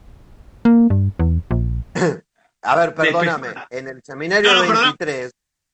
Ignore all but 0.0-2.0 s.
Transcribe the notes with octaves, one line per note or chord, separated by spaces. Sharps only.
A#3
G2
E2
A#1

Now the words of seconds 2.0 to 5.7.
A ver, perdóname, en el seminario 23,